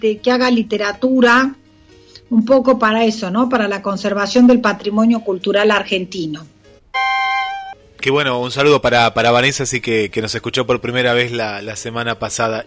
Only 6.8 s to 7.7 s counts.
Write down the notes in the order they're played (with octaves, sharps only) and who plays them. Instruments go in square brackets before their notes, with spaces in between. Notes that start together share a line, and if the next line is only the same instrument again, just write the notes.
[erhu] G5 [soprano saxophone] C6